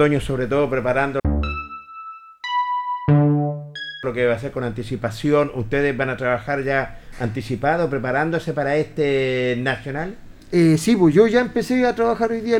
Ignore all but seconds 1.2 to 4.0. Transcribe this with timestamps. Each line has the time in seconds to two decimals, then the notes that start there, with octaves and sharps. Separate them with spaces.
1.25 D2
1.43 E6
2.44 B5
3.08 D3
3.75 G#6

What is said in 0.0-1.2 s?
Toño, sobre todo preparando